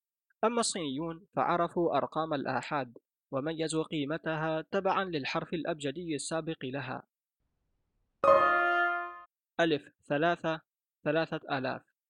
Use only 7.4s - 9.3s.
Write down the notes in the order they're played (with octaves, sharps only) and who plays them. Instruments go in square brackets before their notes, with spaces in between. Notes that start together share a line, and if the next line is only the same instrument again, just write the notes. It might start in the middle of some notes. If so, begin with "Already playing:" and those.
[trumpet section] F4 [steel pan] C#5 D#5 [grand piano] C6 D#6